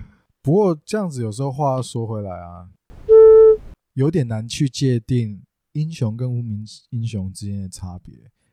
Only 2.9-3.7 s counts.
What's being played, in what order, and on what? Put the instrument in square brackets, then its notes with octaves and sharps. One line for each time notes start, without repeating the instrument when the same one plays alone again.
[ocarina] A4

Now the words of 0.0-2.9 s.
不不过这样子有时候话要说回来啊，